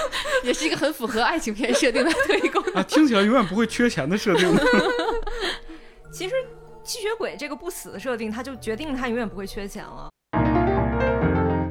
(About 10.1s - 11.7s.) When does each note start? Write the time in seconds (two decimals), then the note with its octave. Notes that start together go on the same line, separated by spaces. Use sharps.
10.33 C2 A#2 D#4
10.45 D#4
10.55 F4
10.67 G4
10.77 C2 A#2
10.92 A#4
11.00 C5
11.07 A#4
11.21 F2 C3 D#3 A#4
11.35 A4
11.50 D#4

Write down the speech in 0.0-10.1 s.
也是一个很符合爱情片设定的特异功能。啊，听起来永远不会缺钱的设定。其实吸血鬼这个不死的设定，他就决定他永远不会缺钱了。